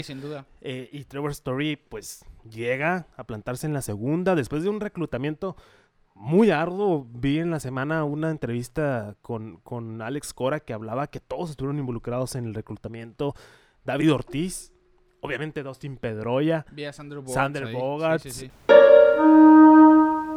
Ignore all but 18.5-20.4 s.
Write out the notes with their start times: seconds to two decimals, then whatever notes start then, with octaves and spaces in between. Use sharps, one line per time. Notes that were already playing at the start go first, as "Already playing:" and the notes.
18.69 A#4 C#5 D5
19.16 D#4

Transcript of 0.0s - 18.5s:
Sí, sin duda. Eh, y Trevor Story, pues, llega a plantarse en la segunda después de un reclutamiento muy arduo. Vi en la semana una entrevista con, con Alex Cora que hablaba que todos estuvieron involucrados en el reclutamiento. David Ortiz, obviamente Dustin Pedroia, Vi a Sander Bogarts Sander ahí. Bogarts, Sí, sí, sí.